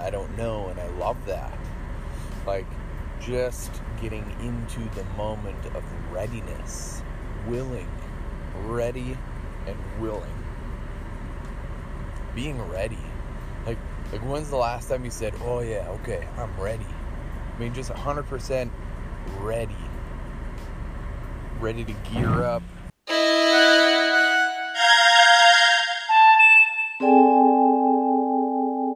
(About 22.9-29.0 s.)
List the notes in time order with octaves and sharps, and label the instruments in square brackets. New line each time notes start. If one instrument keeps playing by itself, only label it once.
[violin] E4 D#5
[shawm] F#5
F#5
[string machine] F5 A#5 G6 G#6
[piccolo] A5
E7
[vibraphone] C4 G#4 A4 D5 G5 G#5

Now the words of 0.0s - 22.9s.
I don't know, and I love that. Like, just getting into the moment of readiness, willing, ready, and willing. Being ready. Like, like when's the last time you said, "Oh yeah, okay, I'm ready"? I mean, just 100% ready. Ready to gear up,